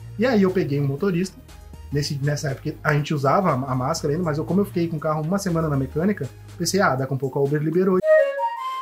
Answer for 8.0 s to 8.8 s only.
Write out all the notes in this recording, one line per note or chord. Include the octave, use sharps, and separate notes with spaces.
D#5
C#5
A#5
C6